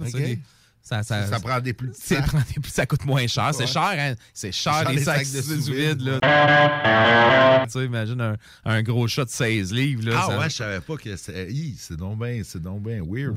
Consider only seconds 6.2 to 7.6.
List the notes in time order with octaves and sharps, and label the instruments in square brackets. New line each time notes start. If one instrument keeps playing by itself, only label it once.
[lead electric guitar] C3
D3
D3
A2
A#2
C3